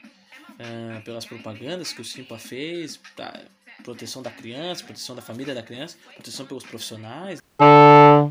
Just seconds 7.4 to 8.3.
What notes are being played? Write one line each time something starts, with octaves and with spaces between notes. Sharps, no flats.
D3 A4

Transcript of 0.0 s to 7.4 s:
Ah, pelas propagandas que o Simpa fez, da proteção da criança, proteção da família da criança, proteção pelos profissionais,